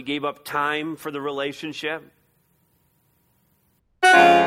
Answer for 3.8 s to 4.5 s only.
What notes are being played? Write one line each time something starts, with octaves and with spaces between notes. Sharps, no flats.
F#4
F2 F3 G#3 C#4 F4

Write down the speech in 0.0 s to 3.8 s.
He gave up time for the relationship.